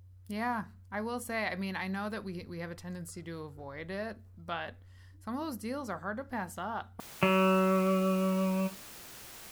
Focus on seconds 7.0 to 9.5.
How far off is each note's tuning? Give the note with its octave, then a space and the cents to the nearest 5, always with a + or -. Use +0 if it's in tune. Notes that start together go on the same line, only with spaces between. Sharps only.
F#3 +35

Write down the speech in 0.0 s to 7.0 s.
Yeah, I will say. I mean, I know that we we have a tendency to avoid it, but some of those deals are hard to pass up.